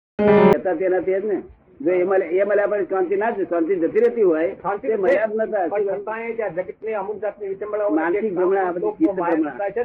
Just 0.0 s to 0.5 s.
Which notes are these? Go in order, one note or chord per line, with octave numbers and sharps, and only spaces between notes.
G#3
G3
F#3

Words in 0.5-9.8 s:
હતા તેનાથી જ ને. જો એ મળે એ મળે આપણે શાંતિ ના શાંતિ જતી રહેતી હોય તે મળ્યા જ નતા ત્યાં જગતની અમુક જાતની ની માનસિક ભ્રમણા, બધું